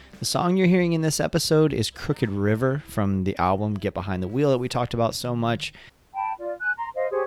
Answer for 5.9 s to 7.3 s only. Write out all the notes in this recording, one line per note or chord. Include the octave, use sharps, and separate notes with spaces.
G5 A5 B5
F4 D5
G#5 F#6
A#5 C6
C5 D#5 F5
G4 G#4 C5 C#5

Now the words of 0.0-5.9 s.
The song you're hearing in this episode is Crooked River from the album Get Behind the Wheel that we talked about so much.